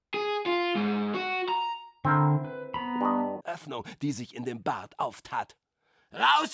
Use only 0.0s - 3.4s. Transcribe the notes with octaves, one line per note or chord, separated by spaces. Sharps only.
G#4
F4
G#2
F#4
A#5
D3 C4 E4 A#4
B4
B3 A#5 B5
G2 D#5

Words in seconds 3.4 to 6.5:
Öffnung, die sich in dem Bart auftat. Raus